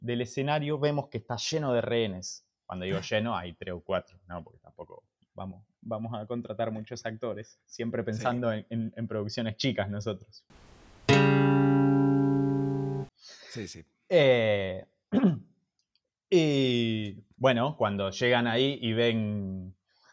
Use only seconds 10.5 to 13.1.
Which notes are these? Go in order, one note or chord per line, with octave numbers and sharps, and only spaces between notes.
C#3 G3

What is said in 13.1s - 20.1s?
Sí, sí. Eh, y bueno, cuando llegan ahí y ven,